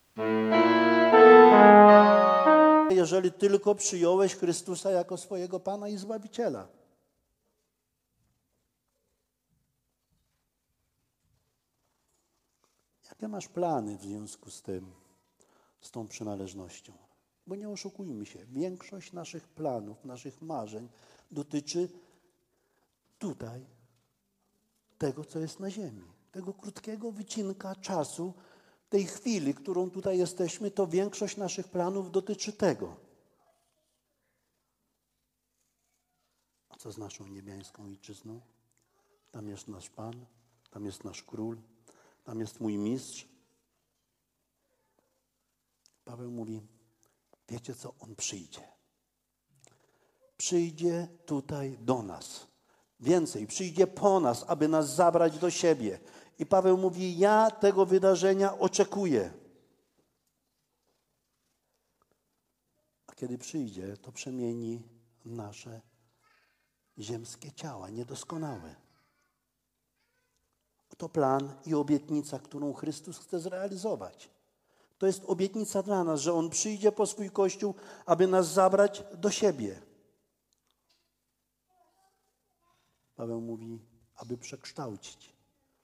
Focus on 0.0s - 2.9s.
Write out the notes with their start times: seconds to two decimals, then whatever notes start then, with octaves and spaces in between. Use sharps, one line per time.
0.18 A2
0.52 A#2 E4
1.13 F3 A#3 B3 A4
1.52 G#3
1.89 F#3 C#4 D#5
2.46 D#4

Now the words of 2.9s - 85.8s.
jeżeli tylko przyjąłeś Chrystusa jako swojego Pana i Zbawiciela. Jakie masz plany w związku z tym, z tą przynależnością? Bo nie oszukujmy się, większość naszych planów, naszych marzeń dotyczy tutaj tego, co jest na ziemi. Tego krótkiego wycinka czasu, tej chwili, którą tutaj jesteśmy, to większość naszych planów dotyczy tego. A co z naszą niebiańską ojczyzną? Tam jest nasz Pan, tam jest nasz Król, tam jest mój mistrz. Paweł mówi, wiecie co, on przyjdzie. Przyjdzie tutaj do nas. Więcej, przyjdzie po nas, aby nas zabrać do siebie. I Paweł mówi: Ja tego wydarzenia oczekuję. A kiedy przyjdzie, to przemieni nasze ziemskie ciała, niedoskonałe. To plan i obietnica, którą Chrystus chce zrealizować. To jest obietnica dla nas, że On przyjdzie po swój Kościół, aby nas zabrać do siebie. Paweł mówi, aby przekształcić